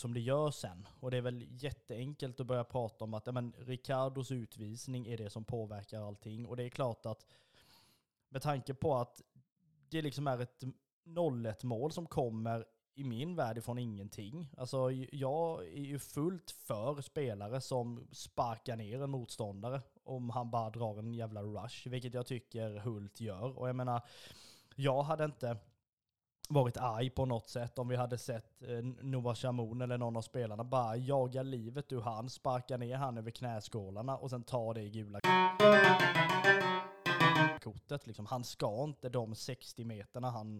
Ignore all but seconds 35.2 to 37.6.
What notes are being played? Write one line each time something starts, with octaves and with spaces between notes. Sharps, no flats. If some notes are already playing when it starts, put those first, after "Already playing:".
F#3
G#3
G3
F#3
F3
E3
F#3
G3
F#3
F3
E3
D#3